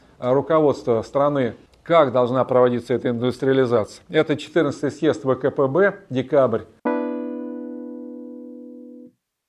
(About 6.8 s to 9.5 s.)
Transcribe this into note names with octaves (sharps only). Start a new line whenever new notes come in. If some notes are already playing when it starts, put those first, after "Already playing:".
B3 D4 E4 B4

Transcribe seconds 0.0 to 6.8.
руководства страны, как должна проводиться эта индустриализация. Это 14-й съезд ВКПБ, декабрь